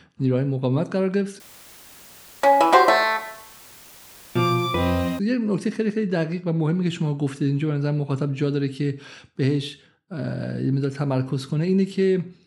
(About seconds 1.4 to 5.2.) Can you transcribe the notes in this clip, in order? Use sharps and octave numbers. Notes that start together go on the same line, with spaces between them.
C#4
E3
F#4 G4 C5
A3
B2 F3 D6
F2 F3 C4 B4 D#5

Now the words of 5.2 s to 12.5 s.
یه نکته خیلی خیلی دقیق و مهمی که شما گفتید اینجا به مخاطب جا داره که بهش یه مقدار تمرکز کنه اینه که